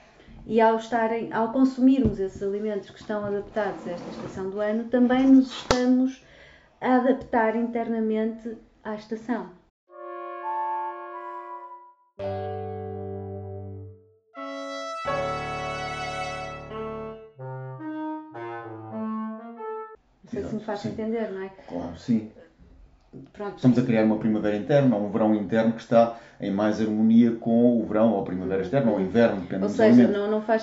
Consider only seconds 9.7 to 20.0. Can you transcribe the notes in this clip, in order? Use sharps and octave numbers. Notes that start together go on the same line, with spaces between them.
F4 C#5 D5
A5
B5
G2 G3 A3 D5 F#5
C#4 E5
D1 C#5 F#5
A3
C3
D#4
A#2
A2
A3
A#3
A4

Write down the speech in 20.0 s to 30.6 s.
Não sei Exato, se me faço sim. entender, não é? Claro, sim. Pronto. Estamos a criar uma primavera interna, um verão interno que está em mais harmonia com o verão ou a primavera externa ou o inverno, depende Ou seja, não, não faz